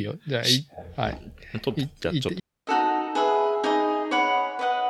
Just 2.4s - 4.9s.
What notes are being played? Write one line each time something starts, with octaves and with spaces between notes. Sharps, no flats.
D#4 F#4 A4 D#5
G#4 B4 E5
D#4 G#4 D#5
C#5 F#5 B5
B4 D#5 F#5